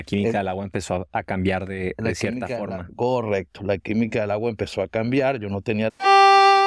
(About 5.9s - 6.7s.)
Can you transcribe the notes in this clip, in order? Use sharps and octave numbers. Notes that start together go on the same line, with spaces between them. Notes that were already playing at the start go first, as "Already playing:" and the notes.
G4